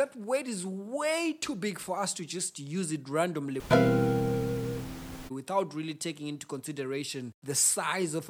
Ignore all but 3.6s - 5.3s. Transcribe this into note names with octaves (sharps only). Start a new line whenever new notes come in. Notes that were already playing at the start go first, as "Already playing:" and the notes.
B2 E3 G3 C4 A#4 B4 E5 F5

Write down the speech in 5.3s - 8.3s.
without really taking into consideration the size of